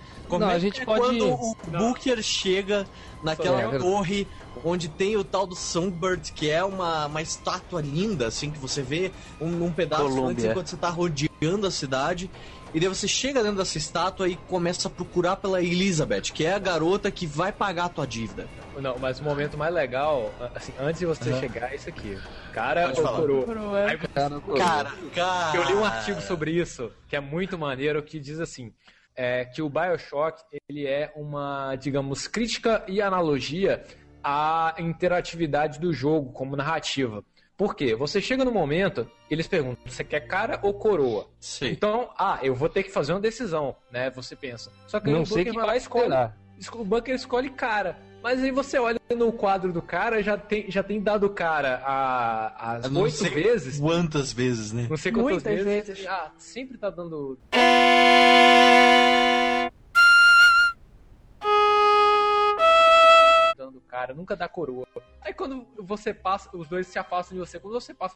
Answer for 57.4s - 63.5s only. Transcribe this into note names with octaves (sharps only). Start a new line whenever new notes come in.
B3 F4
F6
G#4
E5